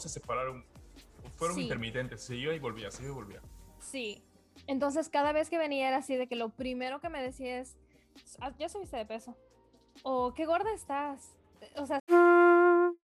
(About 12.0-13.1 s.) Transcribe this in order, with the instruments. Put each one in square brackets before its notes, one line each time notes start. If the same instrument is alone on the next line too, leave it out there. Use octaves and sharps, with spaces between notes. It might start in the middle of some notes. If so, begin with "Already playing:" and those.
[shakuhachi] F4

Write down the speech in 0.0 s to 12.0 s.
se separaron. Fueron Sí. intermitentes, se iba y volvía, se iba y volvía. Sí. Entonces, cada vez que venía era así de que lo primero que me decía es, "Ah, ya subiste de peso. O qué gorda estás. O sea,